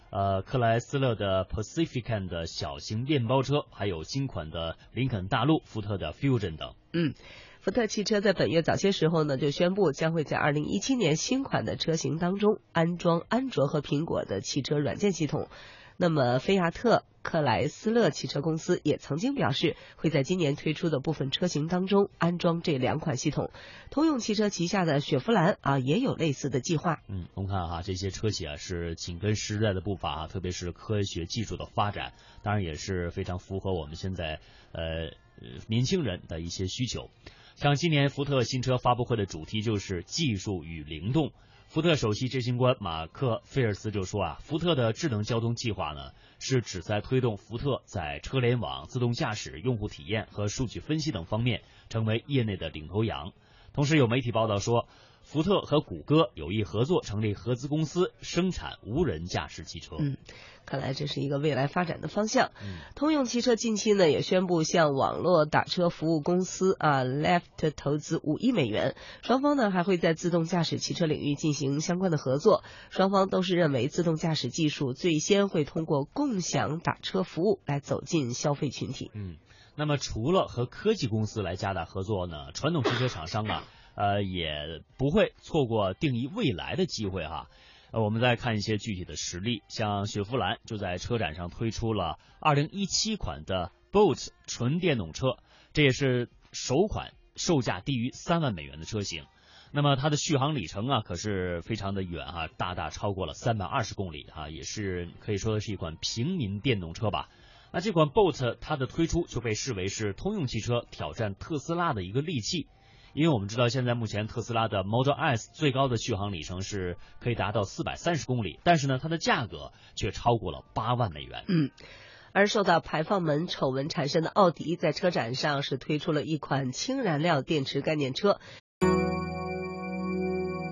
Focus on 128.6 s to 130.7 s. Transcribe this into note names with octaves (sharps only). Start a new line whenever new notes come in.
E2 E3 F#3 F#4 D7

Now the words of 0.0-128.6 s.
呃，克莱斯勒的 Pacifican 的小型面包车，还有新款的林肯大陆、福特的 Fusion 等。嗯，福特汽车在本月早些时候呢，就宣布将会在二零一七年新款的车型当中安装安卓和苹果的汽车软件系统。那么，菲亚特克莱斯勒汽车公司也曾经表示，会在今年推出的部分车型当中安装这两款系统。通用汽车旗下的雪佛兰啊，也有类似的计划。嗯，我们看哈，这些车企啊是紧跟时代的步伐啊，特别是科学技术的发展，当然也是非常符合我们现在呃年轻人的一些需求。像今年福特新车发布会的主题就是技术与灵动。福特首席执行官马克菲尔斯就说啊，福特的智能交通计划呢，是旨在推动福特在车联网、自动驾驶、用户体验和数据分析等方面成为业内的领头羊。同时有媒体报道说。福特和谷歌有意合作，成立合资公司，生产无人驾驶汽车。嗯，看来这是一个未来发展的方向。通用汽车近期呢也宣布向网络打车服务公司啊 Left 投资五亿美元，双方呢还会在自动驾驶汽车领域进行相关的合作。双方都是认为自动驾驶技术最先会通过共享打车服务来走进消费群体。嗯，那么除了和科技公司来加大合作呢， 传统汽车厂商啊。呃，也不会错过定义未来的机会哈。呃，我们再看一些具体的实例，像雪佛兰就在车展上推出了2017款的 Bolt 纯电动车，这也是首款售价低于三万美元的车型。那么它的续航里程啊，可是非常的远哈，大大超过了三百二十公里啊，也是可以说的是一款平民电动车吧。那这款 Bolt 它的推出就被视为是通用汽车挑战特斯拉的一个利器。因为我们知道，现在目前特斯拉的 Model S 最高的续航里程是可以达到四百三十公里，但是呢，它的价格却超过了八万美元。嗯，而受到排放门丑闻缠身的奥迪，在车展上是推出了一款氢燃料电池概念车，